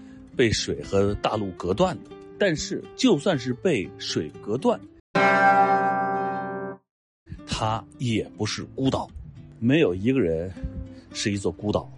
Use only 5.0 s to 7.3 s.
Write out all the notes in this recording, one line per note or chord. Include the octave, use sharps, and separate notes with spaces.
F#2 C3 G3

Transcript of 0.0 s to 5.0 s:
被水和大陆隔断的，但是就算是被水隔断，